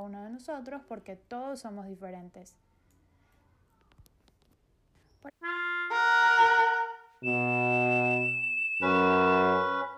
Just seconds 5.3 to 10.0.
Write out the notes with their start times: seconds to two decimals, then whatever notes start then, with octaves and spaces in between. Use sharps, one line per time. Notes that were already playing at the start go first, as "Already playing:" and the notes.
5.43 F4
5.92 A#4 F#5
7.24 B2 E7
8.82 F#2 C#4 B4